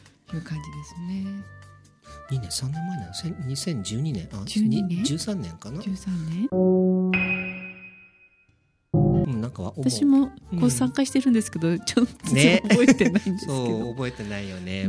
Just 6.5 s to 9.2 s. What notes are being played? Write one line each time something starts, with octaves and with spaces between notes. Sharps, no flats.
F#3
D#7
G1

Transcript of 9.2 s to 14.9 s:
うんなんか私もこううん参加してるんですけど、ちょっとね。覚えてないんですけど、そう覚えてないよね。